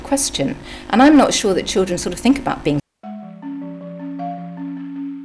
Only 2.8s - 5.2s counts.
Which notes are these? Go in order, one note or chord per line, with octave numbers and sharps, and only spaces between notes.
G#3 F#5
F3
C#4
F3
F3
C#4
F3 F5
F3
C#4
C#4
C#4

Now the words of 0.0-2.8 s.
question. And I'm not sure that children sort of think about being